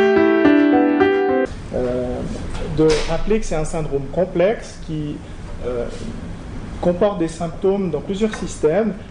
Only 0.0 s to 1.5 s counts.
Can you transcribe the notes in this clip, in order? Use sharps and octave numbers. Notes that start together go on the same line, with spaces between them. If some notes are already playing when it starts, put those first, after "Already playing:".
Already playing: A3 G4
E4
D4
B3
G4
C4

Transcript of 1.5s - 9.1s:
euh, de rappeler que c'est un syndrome complexe qui euh, comporte des symptômes dans plusieurs systèmes,